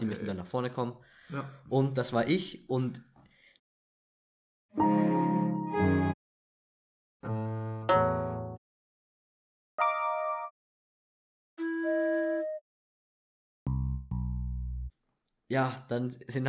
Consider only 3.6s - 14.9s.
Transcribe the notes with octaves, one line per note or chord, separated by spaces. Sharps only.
C#3 F3 G#3 D#4 A#5
F#2 D#3 G#4
A2
E2 A2 F#3
D#5 F5 A#5 D6
E4
D#5
C2
B1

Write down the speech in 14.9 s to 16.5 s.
ja, dann sind